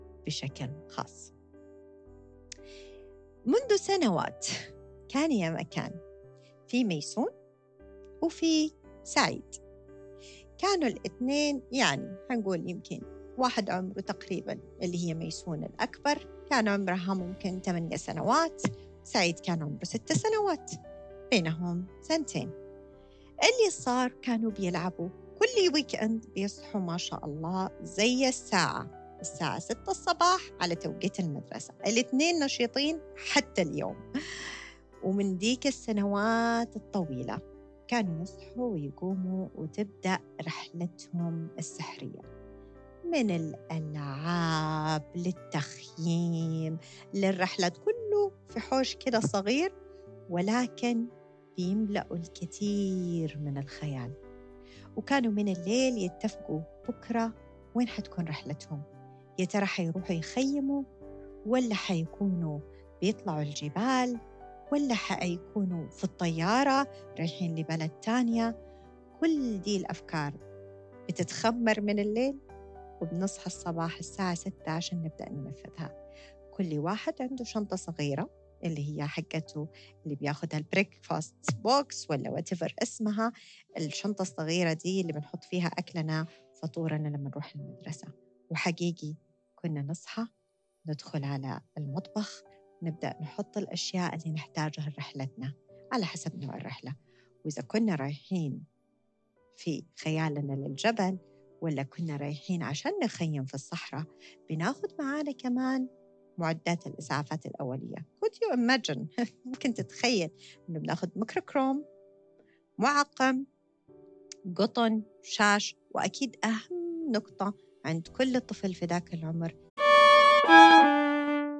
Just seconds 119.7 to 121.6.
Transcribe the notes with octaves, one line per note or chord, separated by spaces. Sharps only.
D5 C#6
E4 G#5
D4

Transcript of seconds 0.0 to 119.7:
بشكل خاص. منذ سنوات كان يا مكان في ميسون وفي سعيد. كانوا الاثنين يعني حنقول يمكن واحد عمره تقريبا اللي هي ميسون الأكبر كان عمرها ممكن ثمانية سنوات سعيد كان عمره ست سنوات بينهم سنتين. اللي صار كانوا بيلعبوا كل weekend بيصحوا ما شاء الله زي الساعة. الساعة 6 الصباح على توقيت المدرسة. الاثنين نشيطين حتى اليوم. ومن ديك السنوات الطويلة كانوا يصحوا ويقوموا وتبدأ رحلتهم السحرية. من الألعاب للتخييم للرحلات كله في حوش كده صغير ولكن بيملأوا الكثير من الخيال. وكانوا من الليل يتفقوا بكرة وين حتكون رحلتهم؟ يا ترى حيروحوا يخيموا ولا حيكونوا بيطلعوا الجبال ولا حيكونوا في الطيارة رايحين لبلد تانية؟ كل دي الأفكار بتتخمر من الليل وبنصحى الصباح الساعة 6 عشان نبدأ ننفذها. كل واحد عنده شنطة صغيرة اللي هي حقته اللي بياخدها ال breakfast box ولا whatever اسمها. الشنطة الصغيرة دي اللي بنحط فيها أكلنا فطورنا لما نروح المدرسة. وحقيقي كنا نصحى ندخل على المطبخ نبدأ نحط الأشياء اللي نحتاجها لرحلتنا على حسب نوع الرحلة. وإذا كنا رايحين في خيالنا للجبل ولا كنا رايحين عشان نخيم في الصحراء بناخد معانا كمان معدات الإسعافات الأولية. Could you imagine ممكن تتخيل إنه بناخد ميكروكروم معقم قطن شاش وأكيد أهم نقطة عند كل طفل في ذاك العمر